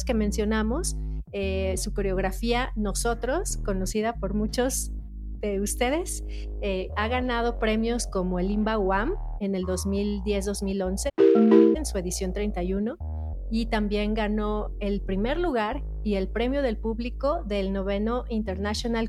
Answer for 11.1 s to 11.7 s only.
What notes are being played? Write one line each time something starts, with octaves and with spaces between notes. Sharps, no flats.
E4 G4 A#4
A3
E4 G4 A#4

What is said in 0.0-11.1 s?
que mencionamos, eh, su coreografía Nosotros, conocida por muchos de ustedes, eh, ha ganado premios como el Imba UAM en el 2010-2011